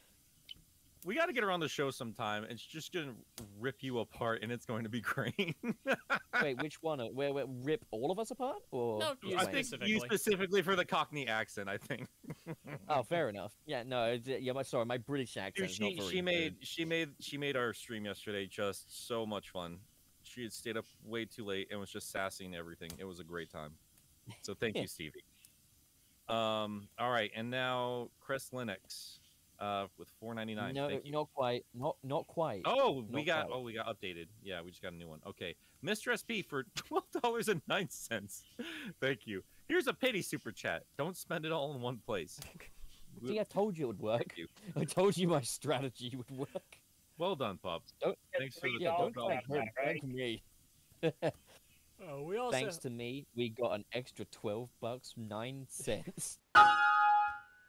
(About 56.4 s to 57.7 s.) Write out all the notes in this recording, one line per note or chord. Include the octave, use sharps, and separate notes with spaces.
G#5 D#6 F6 F#6